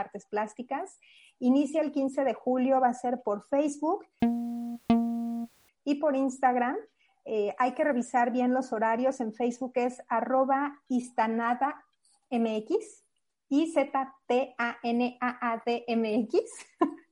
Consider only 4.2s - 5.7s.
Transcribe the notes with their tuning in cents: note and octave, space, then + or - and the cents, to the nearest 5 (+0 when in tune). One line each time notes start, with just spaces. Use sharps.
A#3 +25
A#3 +0